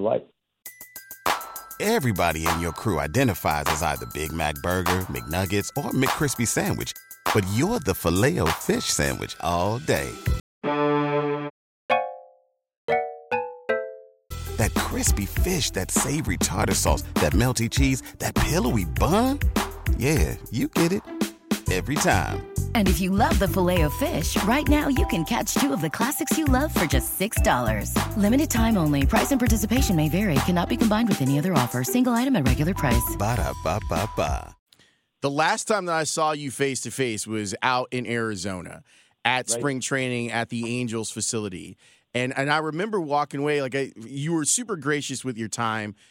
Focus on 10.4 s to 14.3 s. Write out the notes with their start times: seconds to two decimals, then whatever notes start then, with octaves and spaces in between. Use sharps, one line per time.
10.64 D3
11.90 C5 D5 F5 F#5 G#5 C#6
12.88 A#4 D5 E5 F#5
13.32 B4 G#5 A5
13.69 A4 C5 E5